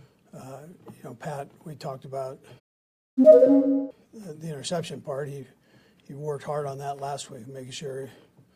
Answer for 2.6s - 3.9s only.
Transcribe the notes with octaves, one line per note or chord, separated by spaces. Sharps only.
C4
D#5
B4
C5
C#4